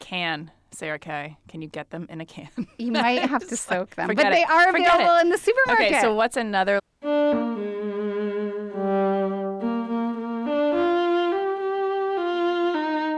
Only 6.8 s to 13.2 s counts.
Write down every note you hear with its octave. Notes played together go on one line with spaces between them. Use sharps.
D4
A#3
G#3
G3
A#3
A#3
A#3
D4
F4
G4
G4
F4
D#4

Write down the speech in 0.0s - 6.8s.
can, Sarah Kay? Can you get them in a can? you might have to soak them but they it. are Forget available it. in the supermarket okay, so what's another